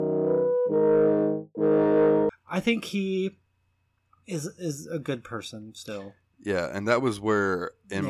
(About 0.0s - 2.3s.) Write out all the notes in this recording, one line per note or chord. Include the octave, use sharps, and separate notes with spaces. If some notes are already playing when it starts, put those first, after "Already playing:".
Already playing: F#2 D#3
B4
G#2 D#3 A#4
G#2 D#3 A#4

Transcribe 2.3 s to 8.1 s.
I think he is is a good person still. yeah, and that was where, in Yeah.